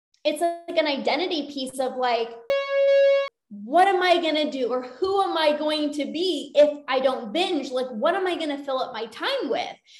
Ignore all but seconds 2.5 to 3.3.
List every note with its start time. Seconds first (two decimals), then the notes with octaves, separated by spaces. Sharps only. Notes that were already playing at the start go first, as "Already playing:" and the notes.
Already playing: C#5
2.87 C#5